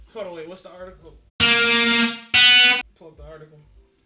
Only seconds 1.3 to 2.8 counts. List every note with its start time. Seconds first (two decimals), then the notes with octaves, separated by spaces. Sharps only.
1.40 A#3
2.35 B3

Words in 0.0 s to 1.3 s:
Hold on, wait. What's the article?